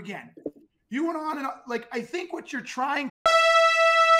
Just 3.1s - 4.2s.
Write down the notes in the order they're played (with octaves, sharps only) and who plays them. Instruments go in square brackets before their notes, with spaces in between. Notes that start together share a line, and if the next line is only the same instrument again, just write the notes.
[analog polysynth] E5